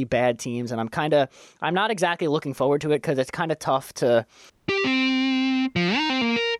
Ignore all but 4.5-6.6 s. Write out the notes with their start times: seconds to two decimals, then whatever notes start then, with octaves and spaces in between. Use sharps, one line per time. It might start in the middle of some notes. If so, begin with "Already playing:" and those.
4.69 G4
4.84 C4
5.76 F3
5.97 D#4
6.10 C4
6.21 A#3
6.36 A#4